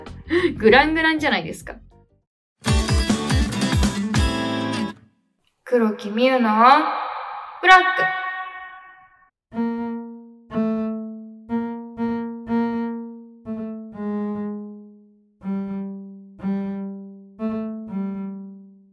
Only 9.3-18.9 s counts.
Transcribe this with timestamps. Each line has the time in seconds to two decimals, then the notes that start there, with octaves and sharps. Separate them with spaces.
9.53 A#3
10.51 A3
11.50 A#3
11.98 A#3
12.48 A#3
13.46 A3
13.94 G#3
15.42 G3
16.40 G3
17.39 A3
17.89 G3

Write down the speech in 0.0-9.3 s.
グラングランじゃないですか。黒木美優のブラック